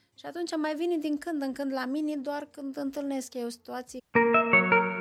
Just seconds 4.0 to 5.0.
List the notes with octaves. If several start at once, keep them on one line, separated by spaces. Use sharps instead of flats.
A#3 A#4
E5
F#3 C#5
A#4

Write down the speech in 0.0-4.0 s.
Și atunci mai vine din când în când la mine doar când întâlnesc eu situații